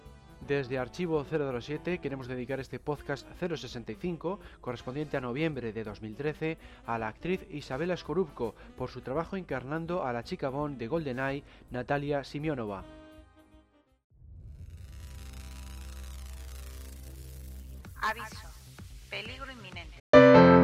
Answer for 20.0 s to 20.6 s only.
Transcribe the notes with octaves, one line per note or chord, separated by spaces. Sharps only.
C3 B4 D5
F2 A4 C5